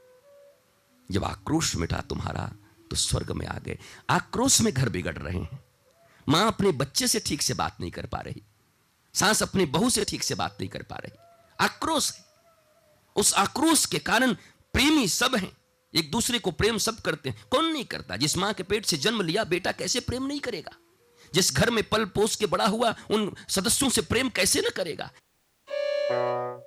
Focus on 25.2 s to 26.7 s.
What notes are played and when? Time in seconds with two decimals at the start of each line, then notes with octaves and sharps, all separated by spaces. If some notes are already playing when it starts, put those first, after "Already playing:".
25.69 C#5 D5
26.10 B2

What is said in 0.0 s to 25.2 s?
जब आक्रोश मिटा तुम्हारा तो स्वर्ग में आ गए। आक्रोश में घर बिगड़ रहे हैं। माँ अपने बच्चे से ठीक से बात नहीं कर पा रही। सांस अपनी बहू से ठीक से बात नहीं कर पा रही। आक्रोश है उस आक्रोश के कारण प्रेमी सब हैं। एक दूसरे को प्रेम सब करते हैं। कौन नहीं करता? जिस माँ के पेट से जन्म लिया, बेटा कैसे प्रेम नहीं करेगा? जिस घर में पल पोस के बड़ा हुआ, उन सदस्यों से प्रेम कैसे न करेगा?